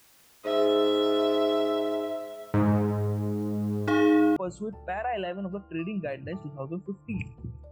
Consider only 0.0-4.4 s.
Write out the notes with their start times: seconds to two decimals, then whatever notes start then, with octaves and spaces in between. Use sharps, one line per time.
0.45 G#2 E5
2.54 G#2
3.88 D#4 G#4 F5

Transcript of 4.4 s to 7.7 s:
pursued para 11 of the Trading Guidelines 2015,